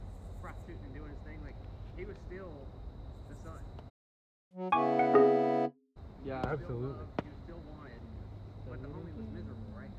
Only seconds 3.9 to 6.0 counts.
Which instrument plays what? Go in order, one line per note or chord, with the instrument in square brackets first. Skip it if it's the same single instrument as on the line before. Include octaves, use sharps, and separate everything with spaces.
[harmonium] F#3
[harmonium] C#3 B3 E4 [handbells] G#5 C#6 D6
[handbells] F#5
C4 C#4 G#4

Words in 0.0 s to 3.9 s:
prostituting and doing his thing, like he was still the son.